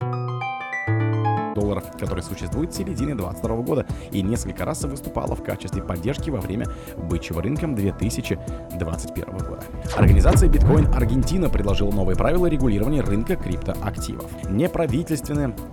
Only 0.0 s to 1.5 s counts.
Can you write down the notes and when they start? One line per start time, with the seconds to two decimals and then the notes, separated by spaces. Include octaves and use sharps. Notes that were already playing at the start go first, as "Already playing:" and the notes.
0.01 B2
0.13 D#6
0.28 C6
0.41 G5
0.60 D5
0.73 B6
0.87 A2
1.00 D4
1.13 C6
1.25 G#5
1.37 A3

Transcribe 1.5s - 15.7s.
долларов, который существует с середины 2022 года и несколько раз выступала в качестве поддержки во время бычьего рынка 2021 года. Организация Bitcoin Аргентина предложила новые правила регулирования рынка криптоактивов. Неправительственная,